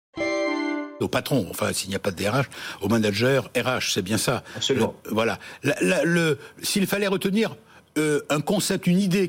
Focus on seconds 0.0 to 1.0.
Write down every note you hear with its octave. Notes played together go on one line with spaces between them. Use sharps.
E4 G4 D5 C6 C7
D4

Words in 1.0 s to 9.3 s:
au patron. Enfin, s'il n'y a pas de DRH, au manager RH, c'est bien ça. Absolument. voilà. S'il fallait retenir euh, un concept, une idée